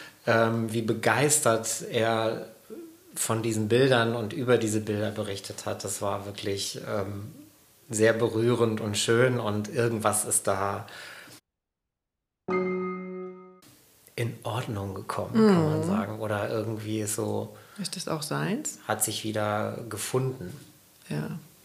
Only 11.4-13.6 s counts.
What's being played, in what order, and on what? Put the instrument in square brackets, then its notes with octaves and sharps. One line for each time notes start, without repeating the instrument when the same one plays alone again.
[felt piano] F#3 D#6 C7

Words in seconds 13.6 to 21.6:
in Ordnung gekommen, mhm. kann man mhm. sagen. Oder irgendwie so. Ist das auch seins? Hat sich wieder gefunden. Ja.